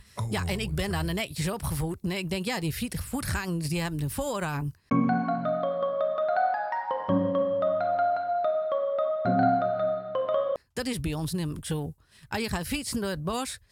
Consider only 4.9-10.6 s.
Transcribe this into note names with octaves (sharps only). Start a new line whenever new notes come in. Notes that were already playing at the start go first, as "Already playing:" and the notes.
C3 F3 A#3 C#4 C#6
F#5
F5
D#5
C#5
C#5
D#5
D#5
F5
F#5
G#5
A#5
C5
G#2 F#3 C#4 C#5
C#5
D#5
F5
F5
F5
D#5
C#5
D#5
A#2 F#3 C4 F5
F#5
F5
D#5
D#5
C5
D#5
C#5